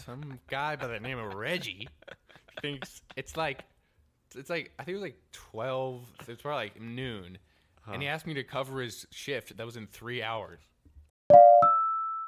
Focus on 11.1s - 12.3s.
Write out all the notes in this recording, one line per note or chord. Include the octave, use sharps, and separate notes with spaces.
D5 F5
E6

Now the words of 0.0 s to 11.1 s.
some guy by the name of Reggie thinks it's like it's like I think it was like twelve. It's probably like noon, and he asked me to cover his shift. That was in three hours.